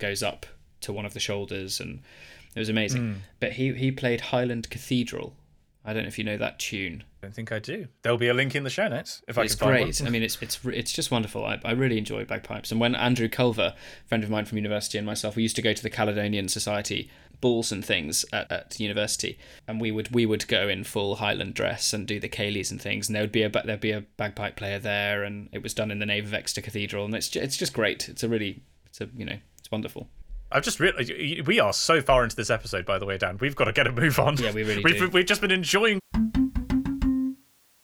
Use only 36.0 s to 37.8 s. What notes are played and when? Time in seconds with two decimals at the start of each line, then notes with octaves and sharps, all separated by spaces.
36.14 A3
36.35 C4
36.55 B3
36.70 C4
36.85 C#4
37.02 C4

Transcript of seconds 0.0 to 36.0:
goes up to one of the shoulders, and it was amazing. Hmm. But he he played Highland Cathedral. I don't know if you know that tune. I don't think I do. There'll be a link in the show notes if I It's can find great. I mean, it's it's it's just wonderful. I, I really enjoy bagpipes. And when Andrew Culver, friend of mine from university, and myself, we used to go to the Caledonian Society balls and things at, at university, and we would we would go in full Highland dress and do the ceilidhs and things, and there would be a there'd be a bagpipe player there, and it was done in the nave of Exeter Cathedral, and it's it's just great. It's a really it's a you know it's wonderful. I've just realized we are so far into this episode, by the way, Dan. We've got to get a move on. Yeah, we really we've, do. We've just been enjoying